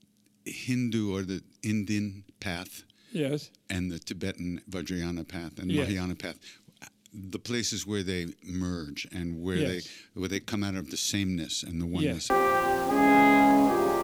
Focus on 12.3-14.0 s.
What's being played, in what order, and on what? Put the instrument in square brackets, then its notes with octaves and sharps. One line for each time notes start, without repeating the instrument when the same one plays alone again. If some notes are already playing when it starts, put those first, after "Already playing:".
Already playing: [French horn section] A#2 F3 C4 [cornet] G4
[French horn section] C#3 E3 G#3 C#4 [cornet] G#4
[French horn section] C3 G3 A#3 F4 G#4 [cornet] G4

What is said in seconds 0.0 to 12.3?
Hindu or the Indian path Yes. and the Tibetan Vajrayana path and Yes. Mahayana path, the places where they merge and where Yes. they where they come out of the sameness and the oneness Yes.